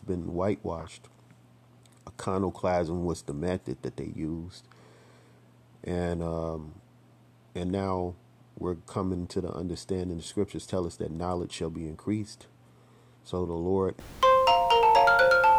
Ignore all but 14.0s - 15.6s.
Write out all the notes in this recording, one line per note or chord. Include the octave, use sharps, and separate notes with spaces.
C5 C6
F5 A#5
A#4 A#5
A5
C#5 F5 A#5
F6
C5 F#6
F6
A5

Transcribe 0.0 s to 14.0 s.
been whitewashed. Iconoclasm was the method that they used, and um, and now we're coming to the understanding. The scriptures tell us that knowledge shall be increased. So the Lord